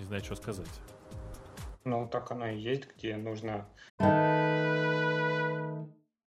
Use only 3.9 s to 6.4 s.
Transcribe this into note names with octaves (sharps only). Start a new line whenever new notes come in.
D#3 A3 B4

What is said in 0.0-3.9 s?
не знаю, что сказать. Ну, так оно и есть, где нужна